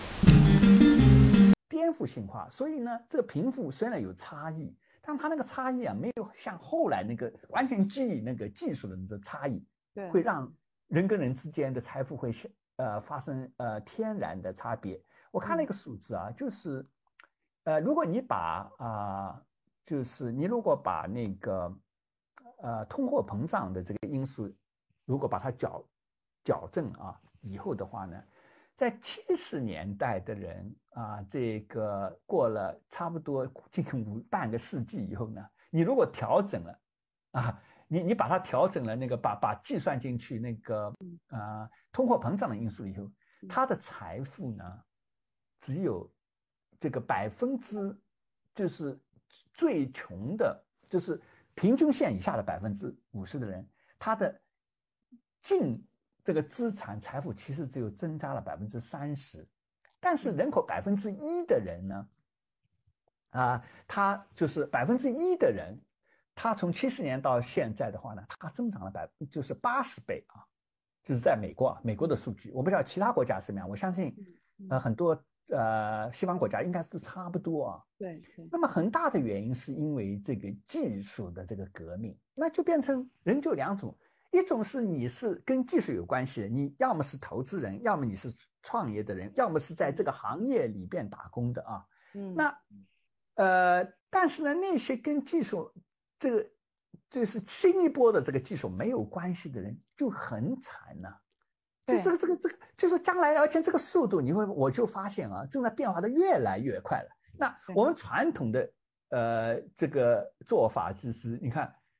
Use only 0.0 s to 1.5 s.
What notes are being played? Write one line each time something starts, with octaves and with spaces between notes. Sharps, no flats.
G3
G1 G2 D3 F3 G#3
D#3 G3
G3 A#3
A#3 D4
C2 C3 G#3 C4
G3 A#3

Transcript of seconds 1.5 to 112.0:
颠覆性化，所以呢，这个贫富虽然有差异，但它那个差异啊，没有像后来那个完全基于那个技术的那个差异，对，会让人跟人之间的财富会呃发生呃天然的差别。我看了一个数字啊，就是，呃，如果你把啊，就是你如果把那个呃通货膨胀的这个因素，如果把它矫矫正啊以后的话呢？在七十年代的人啊，这个过了差不多近五半个世纪以后呢，你如果调整了，啊，你你把它调整了那个把把计算进去那个啊通货膨胀的因素以后，他的财富呢，只有这个百分之就是最穷的，就是平均线以下的百分之五十的人，他的净。这个资产财富其实只有增加了百分之三十，但是人口百分之一的人呢，啊，他就是百分之一的人，他从七十年到现在的话呢，他增长了百就是八十倍啊，就是在美国啊，美国的数据，我不知道其他国家什么样，我相信，呃，很多呃西方国家应该是都差不多啊。对。那么很大的原因是因为这个技术的这个革命，那就变成人就两种。一种是你是跟技术有关系，你要么是投资人，要么你是创业的人，要么是在这个行业里边打工的啊。嗯，那呃，但是呢，那些跟技术这个就是新一波的这个技术没有关系的人就很惨呢。就这个这个这个，就是将来，而且这个速度，你会我就发现啊，正在变化的越来越快了。那我们传统的呃这个做法就是，你看。